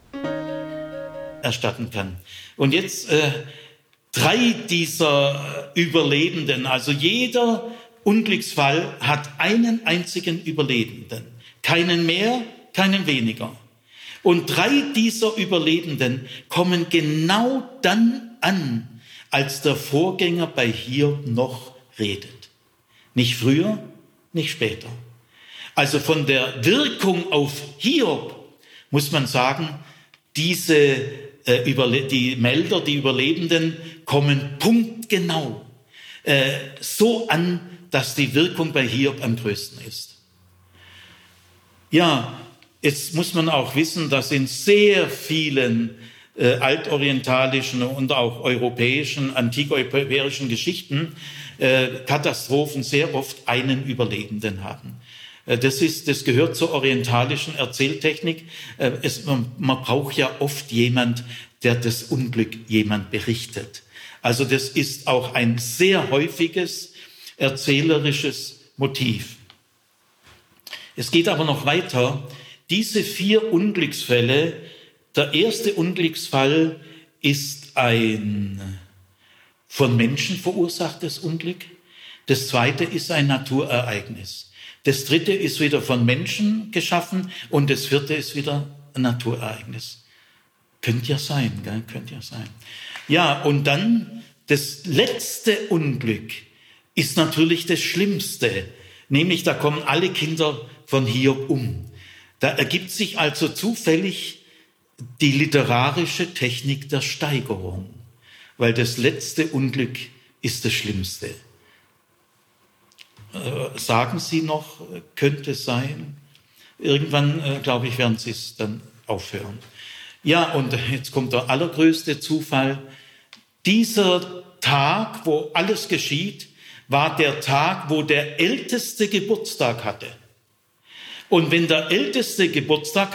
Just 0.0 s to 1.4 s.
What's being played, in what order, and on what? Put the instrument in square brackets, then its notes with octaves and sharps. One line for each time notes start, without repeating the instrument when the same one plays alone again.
[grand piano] C#4
[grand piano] D#3 D#4 [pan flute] C#5
[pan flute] C#5
D#5
C#5
C#5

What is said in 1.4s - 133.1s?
erstatten kann. Und jetzt äh, drei dieser Überlebenden, also jeder Unglücksfall hat einen einzigen Überlebenden. Keinen mehr, keinen weniger. Und drei dieser Überlebenden kommen genau dann an, als der Vorgänger bei Hiob noch redet. Nicht früher, nicht später. Also von der Wirkung auf Hiob muss man sagen, diese äh, die Melder, die Überlebenden kommen punktgenau äh, so an, dass die Wirkung bei Hiob am größten ist. Ja, jetzt muss man auch wissen, dass in sehr vielen äh, altorientalischen und auch europäischen, antikeuropäischen Geschichten äh, Katastrophen sehr oft einen Überlebenden haben. Äh, das, ist, das gehört zur orientalischen Erzähltechnik. Äh, es, man, man braucht ja oft jemand, der das Unglück jemand berichtet. Also das ist auch ein sehr häufiges erzählerisches Motiv. Es geht aber noch weiter. Diese vier Unglücksfälle, der erste Unglücksfall ist ein von Menschen verursachtes Unglück. Das zweite ist ein Naturereignis. Das dritte ist wieder von Menschen geschaffen und das vierte ist wieder ein Naturereignis. Könnte ja sein, gell? könnte ja sein. Ja, und dann das letzte Unglück ist natürlich das Schlimmste. Nämlich, da kommen alle Kinder von Hiob um. Da ergibt sich also zufällig die literarische Technik der Steigerung, weil das letzte Unglück ist das Schlimmste. Äh, sagen Sie noch, könnte sein? Irgendwann, äh, glaube ich, werden Sie es dann aufhören. Ja, und jetzt kommt der allergrößte Zufall. Dieser Tag, wo alles geschieht, war der Tag, wo der Älteste Geburtstag hatte. Und wenn der Älteste Geburtstag